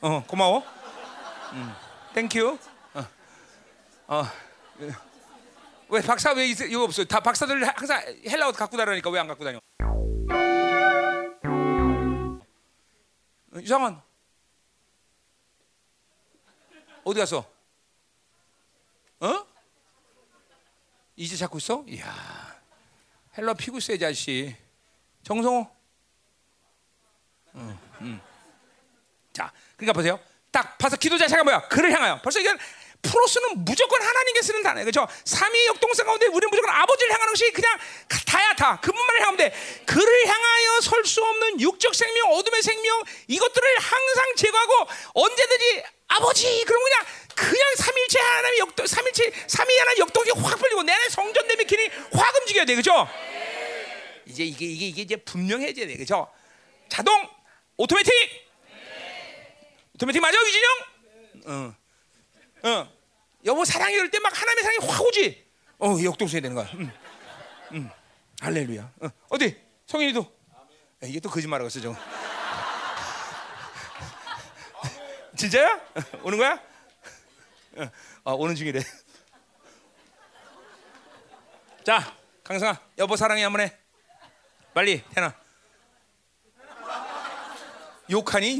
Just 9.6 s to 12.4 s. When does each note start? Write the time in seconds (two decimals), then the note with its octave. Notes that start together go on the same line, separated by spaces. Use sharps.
9.80 A1
10.31 F4 D5 F#5
11.44 D3 C4 F#4
11.78 C2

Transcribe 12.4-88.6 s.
어, 이상한. 어디 갔어? 어? 이제 찾고 있어? 이야, 헬라 피고 있어야지 아저씨. 정성호. 음, 음. 자, 그러니까 보세요. 딱 봐서 기도 자체가 뭐야? 그를 향하여. 벌써 이건 프로스는 무조건 하나님께 쓰는 단어예요. 그죠? 삼위 역동성 가운데 우리는 무조건 아버지를 향하는 것이 그냥 다야 다. 그분만을 향하면 돼. 그를 향하여 설 수 없는 육적 생명, 어둠의 생명 이것들을 항상 제거하고 언제든지 아버지 그러면 그냥 그냥 삼일체 하나님의 역동 삼일체 삼위 하나님 역동이 확 풀리고 내 안에 성전 내비키니 확 움직여야 돼. 그죠? 이제 이게 이게 이게 이제 분명해져야 돼. 그죠? 자동 오토매틱 오토매틱 맞아 유진영? 어. 어. 여보 사랑해 이럴 때 막 하나님의 사랑이 확 오지. 어, 역동성이 되는 거야. 음. 음. 할렐루야. 어. 어디? 성인이도. 야, 이게 또 거짓말하고 있어, 저. 진짜야? 어, 오는 거야? 어, 어, 오는 중이래. 자, 강성아, 여보 사랑해 한번 해. 빨리 해놔. 욕하니?